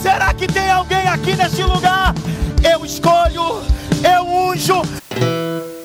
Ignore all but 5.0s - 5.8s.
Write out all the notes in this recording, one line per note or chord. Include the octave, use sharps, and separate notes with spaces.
G2
B2
E3